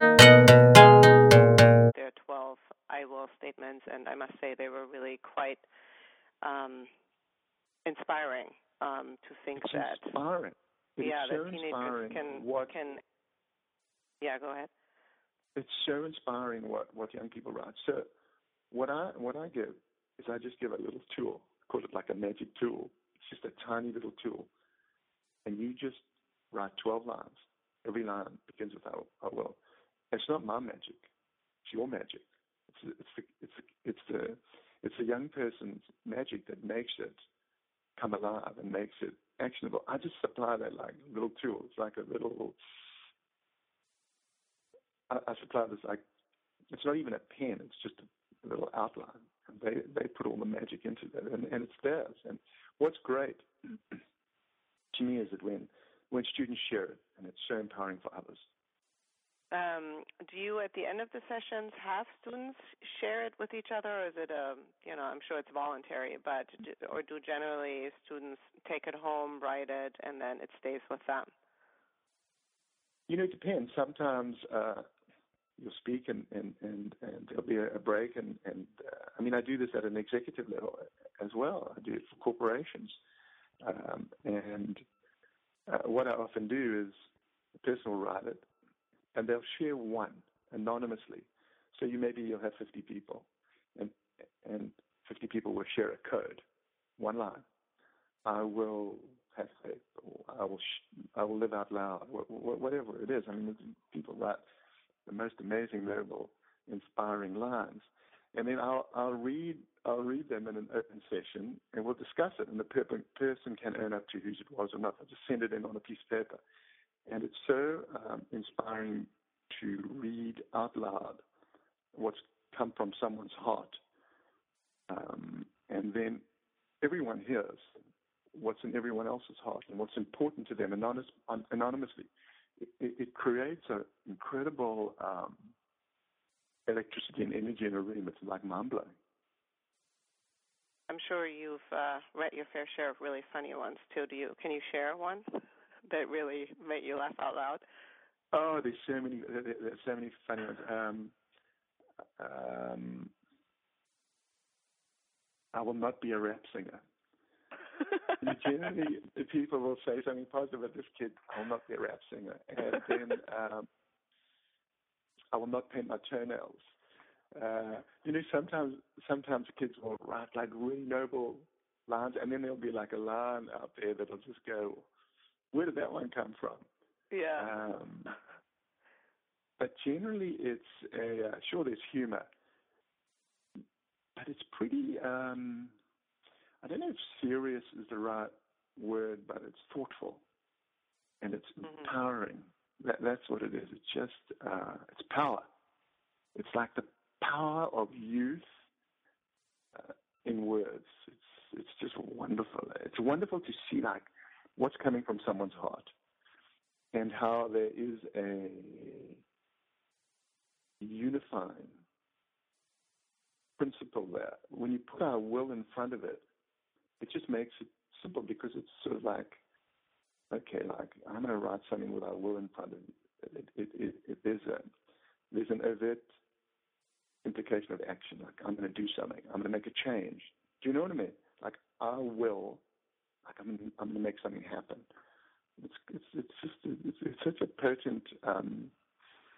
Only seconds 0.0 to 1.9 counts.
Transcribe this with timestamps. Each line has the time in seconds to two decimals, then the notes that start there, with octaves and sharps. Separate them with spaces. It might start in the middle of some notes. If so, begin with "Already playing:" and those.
Already playing: A#3 D#4
0.19 B2 D#5 F#5
0.48 B2
0.75 G#3 F5 G#5
1.03 D#4
1.31 A#2
1.58 A#2